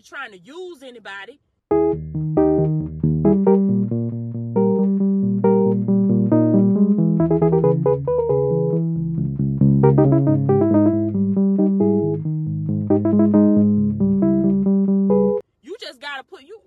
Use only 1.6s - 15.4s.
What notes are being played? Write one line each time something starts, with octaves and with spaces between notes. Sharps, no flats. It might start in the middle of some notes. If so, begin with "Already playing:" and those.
D#2 E4 G#4
D#2
D#3
D#2 D#4 G4
D#3
D#2
D#2
G3 E4 G#4
G3 G4 A#4
A#2
A#2
A#2
A#2
G3 G4 A#4
G3
G3
A#2
G3 G4 A#4
A#2
G3
A#2
A#2 D#4
G3
G#3
E3
D#2 E4
E4 G#4
E3 E4 G#4
G4 A#4
C#3 G#4 B4
D#2 G#4 B4
D#2 B4
A#4
C#3 G#4 B4
E3
E3
C#2
C#2
C#2
C#2
C#3 G4 A#4
D#4 G4
C#3
E4
G#2 D#4
G#2 G4
E4
G#2 D#4
E4
G#2
G3
G3
G3 D#4 G4
G#2 E4 G#4
D#3
D#3
G#2
G#2
G#2 D#4 G4
E4
G#3
E4
G#3 D#4
G#2
C#2
G3
C#2 E4
G3
G3
G3
C#2 G#4 B4